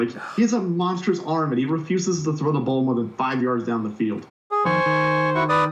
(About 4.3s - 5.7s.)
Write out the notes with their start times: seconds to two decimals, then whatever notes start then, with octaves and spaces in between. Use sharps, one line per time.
4.51 G#4
4.65 F2 D#3 C5 G#5 C#6
4.86 D#3
5.35 E4 F#4 C#6
5.49 B4 D5 D#6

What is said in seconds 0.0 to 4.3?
Like he has a monstrous arm and he refuses to throw the ball more than five yards down the field.